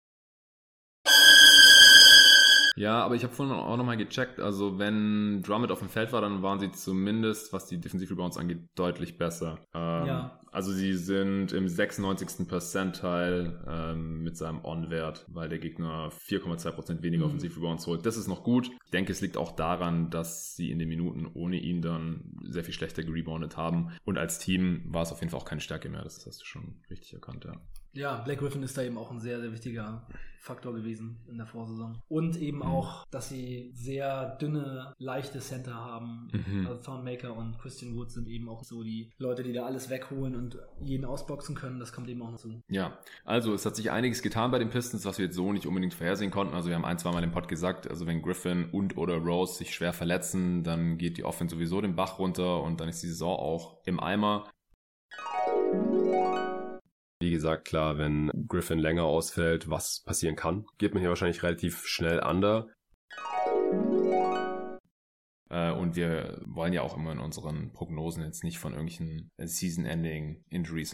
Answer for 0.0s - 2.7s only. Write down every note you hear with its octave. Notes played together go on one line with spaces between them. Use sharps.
G6 G#6